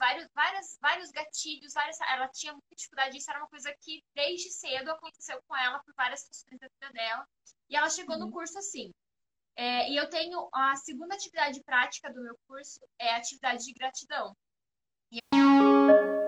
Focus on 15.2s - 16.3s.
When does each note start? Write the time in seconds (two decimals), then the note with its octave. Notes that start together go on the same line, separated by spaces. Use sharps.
15.32 C#4 A#5
15.60 G#4
15.88 D#5